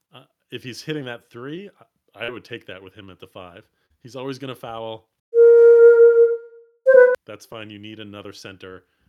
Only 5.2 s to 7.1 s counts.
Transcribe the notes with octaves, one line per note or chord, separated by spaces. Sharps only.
A#4
C5
B4